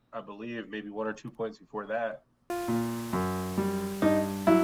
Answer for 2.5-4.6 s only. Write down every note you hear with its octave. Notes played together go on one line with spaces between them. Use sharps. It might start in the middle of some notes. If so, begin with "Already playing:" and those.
Already playing: F4
A#2
F#2
G3
G2 D#4
F#3 E4